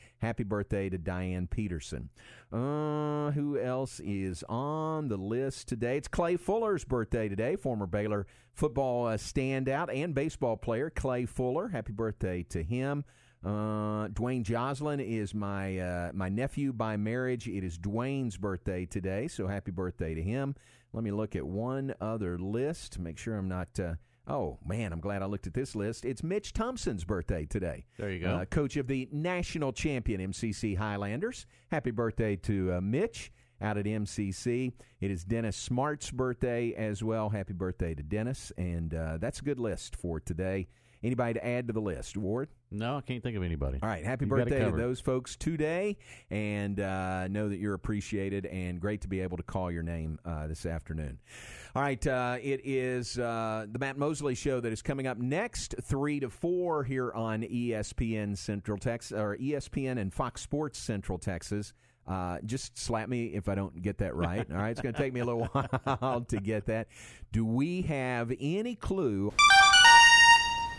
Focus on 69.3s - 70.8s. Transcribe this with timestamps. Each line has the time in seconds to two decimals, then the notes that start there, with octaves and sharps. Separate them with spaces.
69.39 D6
69.50 G5
69.62 D6
69.73 F#6
69.85 A#5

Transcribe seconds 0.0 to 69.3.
Happy birthday to Diane Peterson. Uh, who else is on the list today? It's Clay Fuller's birthday today. Former Baylor football uh, standout and baseball player Clay Fuller. Happy birthday to him. Uh, Dwayne Joslin is my uh, my nephew by marriage. It is Dwayne's birthday today, so happy birthday to him. Let me look at one other list. Make sure I'm not. Uh, oh man, I'm glad I looked at this list. It's Mitch Thompson's birthday today. There you go, uh, coach of the national champion MCC Highlanders. Happy birthday to uh, Mitch out at MCC. It is Dennis Smart's birthday as well. Happy birthday to Dennis, and uh, that's a good list for today. Anybody to add to the list, Ward? No, I can't think of anybody. All right, happy you birthday to those folks today, and uh, know that you're appreciated and great to be able to call your name uh, this afternoon. All right, uh, it is uh, the Matt Mosley Show that is coming up next, three to four here on ESPN Central Texas or ESPN and Fox Sports Central Texas. Uh, just slap me if I don't get that right. All right, it's going to take me a little while to get that. Do we have any clue